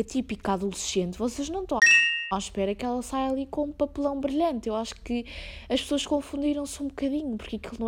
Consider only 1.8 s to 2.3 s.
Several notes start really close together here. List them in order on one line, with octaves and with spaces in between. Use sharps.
A#6 E7 F7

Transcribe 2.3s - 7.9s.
à espera que ela saia ali com um papelão brilhante. Eu acho que as pessoas confundiram-se um bocadinho, porque aquilo não